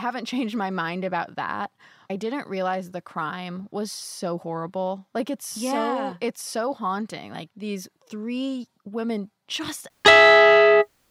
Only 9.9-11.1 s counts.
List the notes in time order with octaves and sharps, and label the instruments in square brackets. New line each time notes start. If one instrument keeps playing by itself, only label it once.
[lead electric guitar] G#4 E5